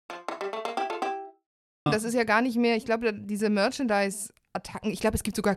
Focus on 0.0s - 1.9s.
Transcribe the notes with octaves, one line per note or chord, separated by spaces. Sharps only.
F3
E3
G3
A3
A#3
E4 G4
F4 A4
E4 G4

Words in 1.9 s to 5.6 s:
Ne? Das ist ja gar nicht mehr, ich glaube, diese Merchandise-Attacken, ich glaube, es gibt sogar